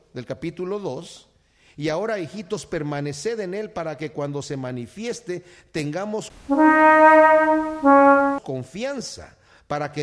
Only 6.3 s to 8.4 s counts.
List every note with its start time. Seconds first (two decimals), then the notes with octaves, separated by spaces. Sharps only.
6.49 C#4
6.56 D#4
7.83 C#4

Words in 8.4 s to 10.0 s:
confianza, para que